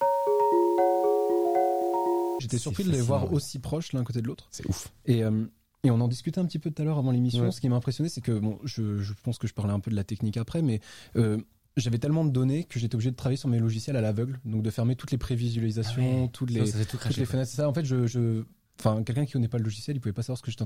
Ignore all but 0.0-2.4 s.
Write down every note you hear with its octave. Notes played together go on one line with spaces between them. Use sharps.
C#5 A#5
G#4
A#5
F4
C#5 F#5
G#4
F4
F5
C#5 F#5
F4
A#5
F4